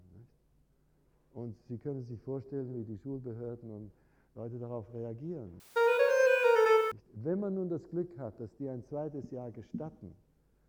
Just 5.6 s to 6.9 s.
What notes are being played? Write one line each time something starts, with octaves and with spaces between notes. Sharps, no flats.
A#4
B4
C#5
C5
B4
A#4
A4
A4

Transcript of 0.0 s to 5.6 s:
Nicht? Und Sie können sich vorstellen, wie die Schulbehörden und Leute darauf reagieren.